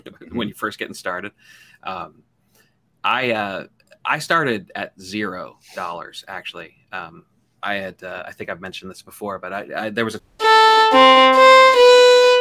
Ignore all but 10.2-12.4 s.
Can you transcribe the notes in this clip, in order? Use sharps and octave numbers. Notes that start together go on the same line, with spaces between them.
A4
C4
C5
B4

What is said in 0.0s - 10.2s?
when you're first getting started. Um, I uh, I started at zero dollars actually. Um, I had uh, I think I've mentioned this before, but I, I there was a